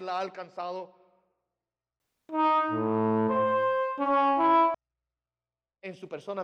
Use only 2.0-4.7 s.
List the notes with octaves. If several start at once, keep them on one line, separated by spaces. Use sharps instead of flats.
D#4
A2
C5
C#4
E4